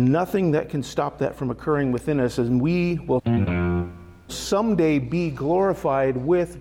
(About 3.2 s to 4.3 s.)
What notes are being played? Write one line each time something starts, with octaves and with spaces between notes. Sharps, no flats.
A#2
G2
F2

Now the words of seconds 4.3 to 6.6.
someday be glorified with